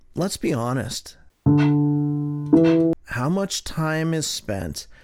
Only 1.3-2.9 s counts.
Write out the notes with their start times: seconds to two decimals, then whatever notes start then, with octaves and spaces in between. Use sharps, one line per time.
1.46 D3
2.53 E3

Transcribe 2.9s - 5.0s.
How much time is spent